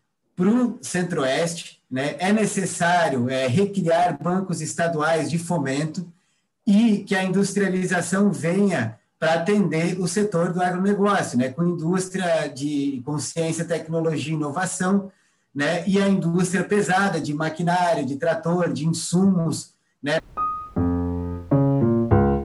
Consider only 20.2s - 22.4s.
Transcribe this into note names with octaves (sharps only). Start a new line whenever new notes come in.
D#6
F2
C#3
A#2
C#2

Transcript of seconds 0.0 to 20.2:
para o centro-oeste, né? é necessário é, recriar bancos estaduais de fomento e que a industrialização venha para atender o setor do agronegócio, né? com indústria de consciência, tecnologia e inovação, né? e a indústria pesada de maquinário, de trator, de insumos, né?